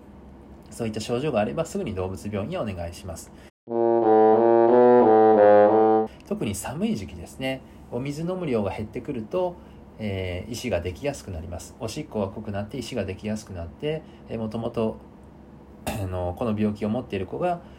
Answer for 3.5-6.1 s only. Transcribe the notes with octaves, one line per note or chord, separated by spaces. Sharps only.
A#2
A2
A#2
B2
A2
G#2
A2